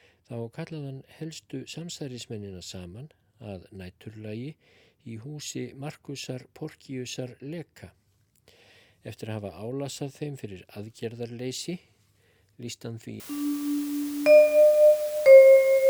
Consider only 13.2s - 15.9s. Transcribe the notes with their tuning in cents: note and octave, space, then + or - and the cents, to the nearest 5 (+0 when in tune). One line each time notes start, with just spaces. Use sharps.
D4 -20
D5 +45
C5 +40